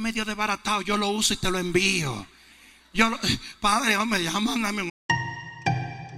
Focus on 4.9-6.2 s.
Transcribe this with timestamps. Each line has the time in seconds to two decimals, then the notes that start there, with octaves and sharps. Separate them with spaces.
5.10 A#5
5.67 G5